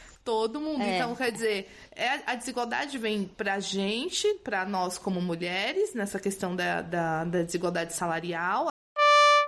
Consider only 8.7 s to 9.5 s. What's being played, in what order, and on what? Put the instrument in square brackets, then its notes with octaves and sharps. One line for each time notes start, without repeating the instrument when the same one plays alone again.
[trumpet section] D5